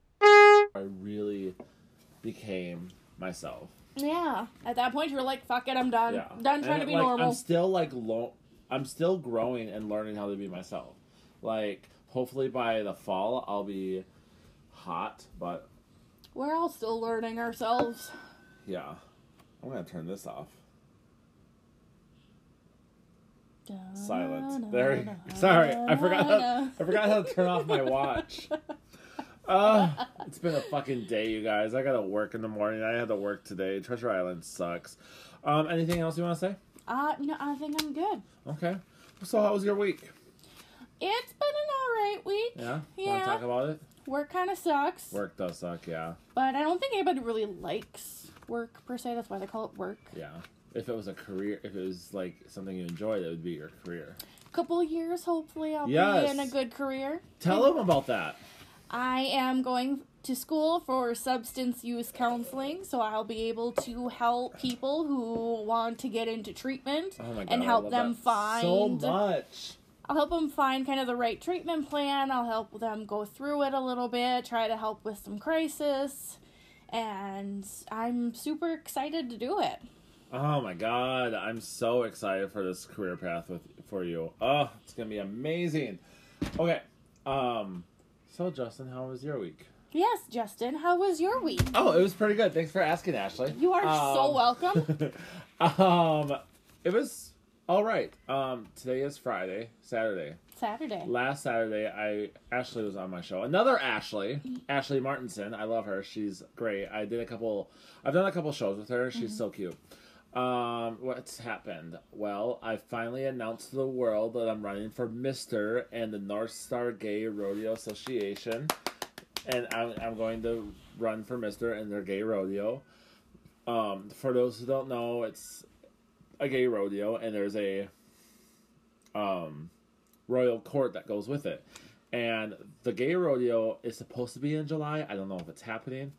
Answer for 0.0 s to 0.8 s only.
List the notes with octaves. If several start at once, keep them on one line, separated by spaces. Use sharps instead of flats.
G#4